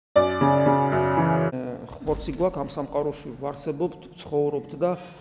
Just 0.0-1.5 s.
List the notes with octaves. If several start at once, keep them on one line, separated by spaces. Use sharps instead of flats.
F#2 D5
C#3
C#3
F#2
E3